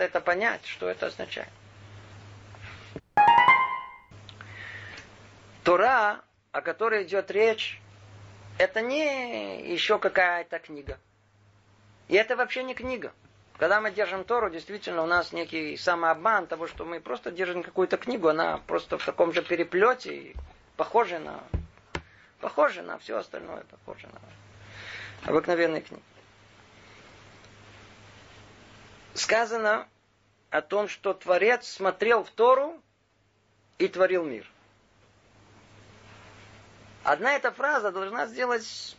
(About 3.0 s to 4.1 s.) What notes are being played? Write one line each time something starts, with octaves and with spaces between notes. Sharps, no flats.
G#5
A#5
B5
C6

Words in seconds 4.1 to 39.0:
Тора, о которой идет речь, это не еще какая-то книга. И это вообще не книга. Когда мы держим Тору, действительно у нас некий самообман того, что мы просто держим какую-то книгу, она просто в таком же переплете, похожа на, похожа на все остальное, похожа на обыкновенные книги. Сказано о том, что Творец смотрел в Тору и творил мир. Одна эта фраза должна сделать